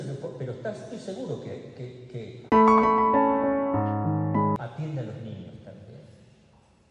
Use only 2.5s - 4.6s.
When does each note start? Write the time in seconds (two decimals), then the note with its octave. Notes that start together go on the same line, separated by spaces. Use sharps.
2.52 A3 B5
2.68 C#6
2.78 C#6
2.83 A3 B5
2.98 B5
3.14 C#4 A5
3.43 C#4
3.74 G#2
4.04 D#3
4.34 G#3 B5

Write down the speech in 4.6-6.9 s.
atiende a los niños también.